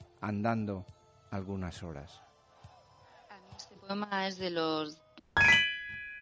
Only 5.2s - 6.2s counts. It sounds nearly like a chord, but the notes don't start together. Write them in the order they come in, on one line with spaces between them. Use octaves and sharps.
G#6 D#7 D7 B6 F#7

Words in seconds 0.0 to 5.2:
andando algunas horas. A mí este poema es de los